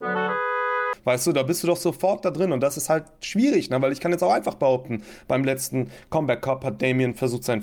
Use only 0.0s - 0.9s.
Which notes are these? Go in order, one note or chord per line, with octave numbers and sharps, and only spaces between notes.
D2 D3 F#3 B3
F#4 A4
G#4 B4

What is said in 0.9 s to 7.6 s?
Weißt du, da bist du doch sofort da drin und das ist halt schwierig, ne? weil ich kann jetzt auch einfach behaupten, beim letzten Comeback Cup hat Damien versucht, seinen